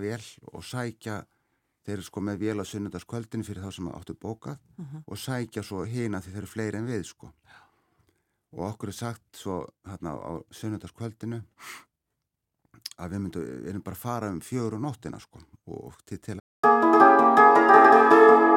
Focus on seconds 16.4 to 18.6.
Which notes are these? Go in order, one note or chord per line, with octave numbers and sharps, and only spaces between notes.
A#3 G#4
E4
G#4
C#4 G4
A#3
A#3 G#4
E4 A#4
G4
C#4 G#4
G4
A#3 G#4
E4 G#4
A#3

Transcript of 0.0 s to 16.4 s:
vel og sækja þeir eru sko með vel á sunnundaskvöldinu fyrir þá sem áttu bókað uh mhm. -huh. og sækja svo hýna því þeir eru fleiri en við sko og okkur er sagt svo hérna á sunnundaskvöldinu að við myndum, við erum bara að fara um fjögur og nóttina sko og til tel